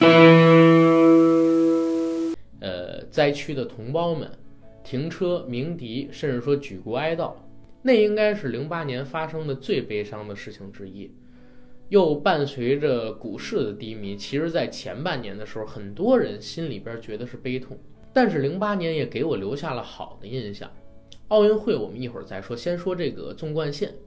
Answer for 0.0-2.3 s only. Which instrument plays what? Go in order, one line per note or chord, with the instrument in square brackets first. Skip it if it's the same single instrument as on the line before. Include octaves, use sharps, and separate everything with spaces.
[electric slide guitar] E4 B4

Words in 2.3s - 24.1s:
呃，灾区的同胞们停车鸣笛，甚至说举国哀悼。那应该是零八年发生的最悲伤的事情之一。又伴随着股市的低迷，其实，在前半年的时候，很多人心里边觉得是悲痛。但是，零八年也给我留下了好的印象。奥运会我们一会儿再说，先说这个纵贯线。